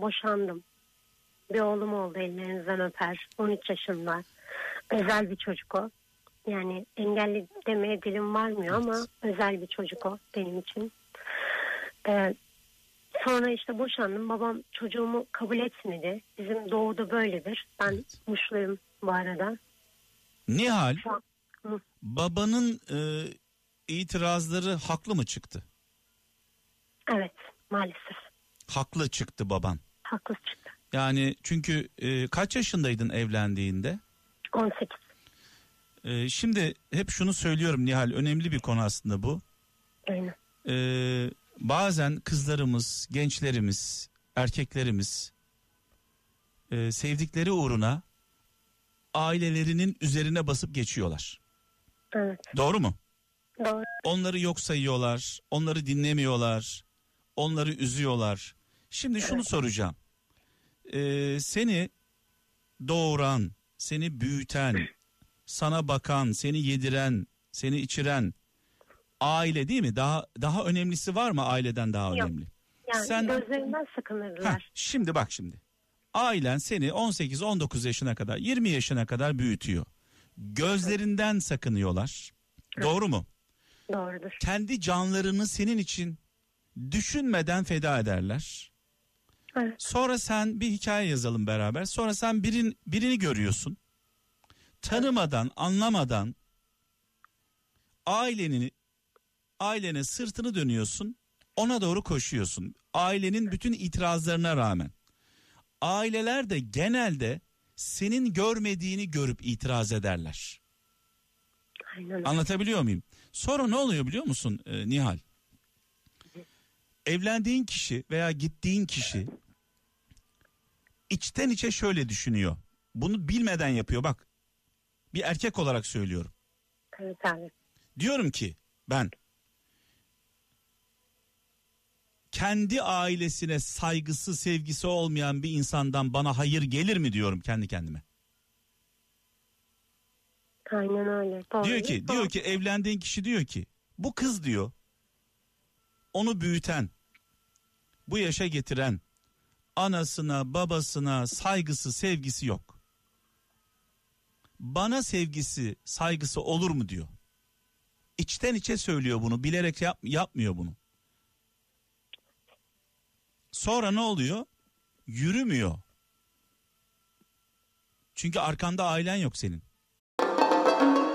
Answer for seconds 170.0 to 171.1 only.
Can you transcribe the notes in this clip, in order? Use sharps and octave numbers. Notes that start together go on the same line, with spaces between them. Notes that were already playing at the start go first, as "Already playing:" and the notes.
F3 G3
D#4 A5
F3
F#3 C5 E5
C#4 D#4
C#5